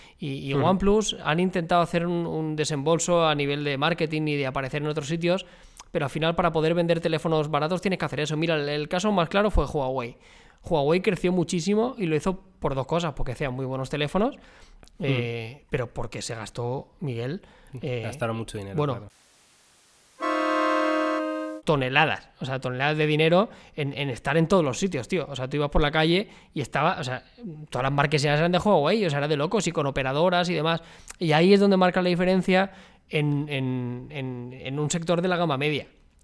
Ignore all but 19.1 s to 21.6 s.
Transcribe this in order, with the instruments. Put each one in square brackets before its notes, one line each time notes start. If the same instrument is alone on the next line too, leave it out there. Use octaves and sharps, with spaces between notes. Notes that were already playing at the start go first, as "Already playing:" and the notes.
[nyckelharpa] D#4 C5 [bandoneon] F4 E5 C#6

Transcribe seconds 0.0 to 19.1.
Y, y OnePlus han intentado hacer un, un desembolso a nivel de marketing y de aparecer en otros sitios, pero al final para poder vender teléfonos baratos tienes que hacer eso. Mira, el, el caso más claro fue Huawei. Huawei creció muchísimo y lo hizo por dos cosas, porque hacían muy buenos teléfonos, eh, pero porque se gastó, Miguel, eh, Gastaron mucho dinero. bueno, claro.